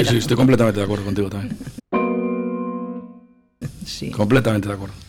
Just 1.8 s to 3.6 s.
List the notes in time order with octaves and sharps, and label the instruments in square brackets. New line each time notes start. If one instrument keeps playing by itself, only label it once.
[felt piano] F#3 A#3 B3 D#5 C6 D7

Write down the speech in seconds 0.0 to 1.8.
Sí, sí, estoy completamente de acuerdo contigo también.